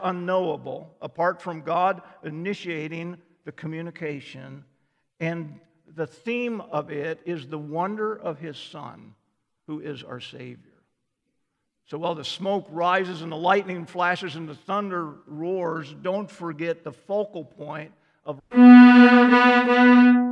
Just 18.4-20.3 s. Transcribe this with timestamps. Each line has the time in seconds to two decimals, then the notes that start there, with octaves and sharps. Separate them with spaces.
18.55 B3
19.30 B3
19.67 B3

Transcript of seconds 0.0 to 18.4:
unknowable, apart from God initiating the communication. And the theme of it is the wonder of His Son, who is our Savior. So while the smoke rises and the lightning flashes and the thunder roars, don't forget the focal point of